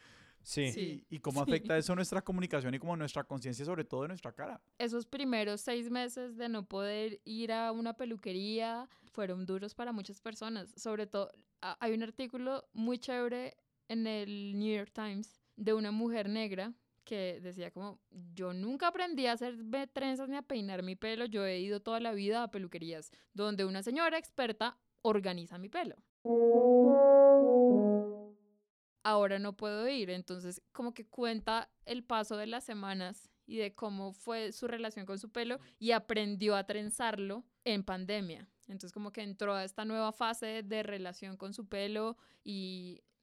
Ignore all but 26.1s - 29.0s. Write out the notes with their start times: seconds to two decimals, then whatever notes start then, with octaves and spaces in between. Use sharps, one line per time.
26.25 A#3
26.54 B3
26.84 C#4
27.41 B3
27.70 G#3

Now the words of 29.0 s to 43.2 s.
Ahora no puedo ir, entonces como que cuenta el paso de las semanas y de cómo fue su relación con su pelo y aprendió a trenzarlo en pandemia. Entonces como que entró a esta nueva fase de relación con su pelo y